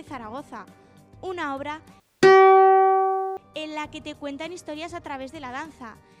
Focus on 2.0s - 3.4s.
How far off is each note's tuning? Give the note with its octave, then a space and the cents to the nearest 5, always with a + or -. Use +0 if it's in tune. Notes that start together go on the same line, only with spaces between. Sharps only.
G4 -40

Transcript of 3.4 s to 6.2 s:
en la que te cuentan historias a través de la danza